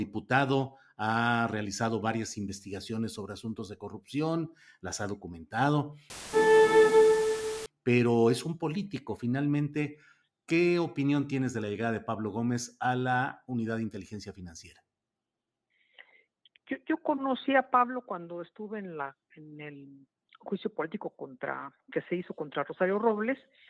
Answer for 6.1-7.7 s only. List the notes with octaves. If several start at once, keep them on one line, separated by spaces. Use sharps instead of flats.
A4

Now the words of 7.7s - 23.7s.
pero es un político finalmente? ¿Qué opinión tienes de la llegada de Pablo Gómez a la Unidad de Inteligencia Financiera? Yo, conocí a Pablo cuando estuve en, la, en el juicio político contra que se hizo contra Rosario Robles.